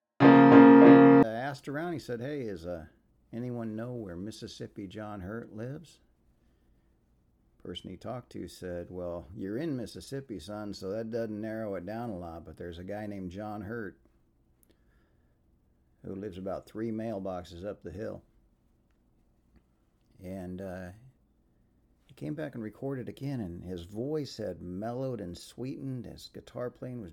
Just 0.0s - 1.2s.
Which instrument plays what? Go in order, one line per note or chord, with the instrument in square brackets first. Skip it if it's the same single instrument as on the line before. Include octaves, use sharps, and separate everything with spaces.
[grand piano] C#3 F3 A#3
C#3 F3 A#3
C#3 F3 A#3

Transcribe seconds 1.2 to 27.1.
asked around. He said, "Hey, is uh, anyone know where Mississippi John Hurt lives?" Person he talked to said, "Well, you're in Mississippi, son, so that doesn't narrow it down a lot. But there's a guy named John Hurt who lives about three mailboxes up the hill." And uh, he came back and recorded again, and his voice had mellowed and sweetened. His guitar playing was